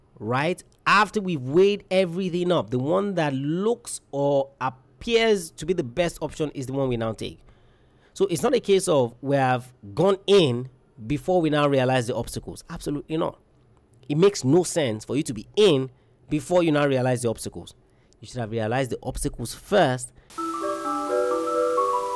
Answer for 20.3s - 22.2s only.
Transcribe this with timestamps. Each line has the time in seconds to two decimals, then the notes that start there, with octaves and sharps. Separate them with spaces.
20.38 E4 E6
20.54 D6
20.61 G4 D5
20.69 D6
20.85 D4 E6
21.08 F#4 B4 D5
21.31 E4 D6
21.47 E6
21.54 B4 D5
21.62 D6
21.77 G4 C#6
21.93 B5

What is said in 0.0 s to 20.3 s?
right, after we've weighed everything up, the one that looks or appears to be the best option is the one we now take. So it's not a case of we have gone in before we now realize the obstacles. Absolutely not. It makes no sense for you to be in before you now realize the obstacles. You should have realized the obstacles first